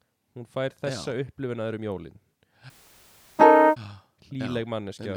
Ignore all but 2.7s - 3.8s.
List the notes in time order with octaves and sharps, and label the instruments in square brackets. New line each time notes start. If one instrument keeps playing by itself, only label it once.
[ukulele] C#4 A4 A#4 [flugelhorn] D#4